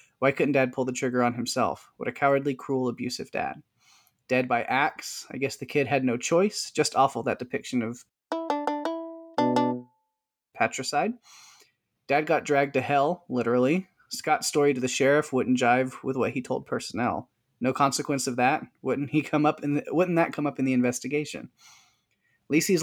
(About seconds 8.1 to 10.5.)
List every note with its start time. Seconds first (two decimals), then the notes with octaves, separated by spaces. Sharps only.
8.32 E4
8.50 D4
8.67 D4
8.85 E4
9.38 B2 D4
9.56 D4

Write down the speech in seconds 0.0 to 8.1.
Why couldn't dad pull the trigger on himself? What a cowardly, cruel, abusive dad. Dead by axe. I guess the kid had no choice. Just awful, that depiction of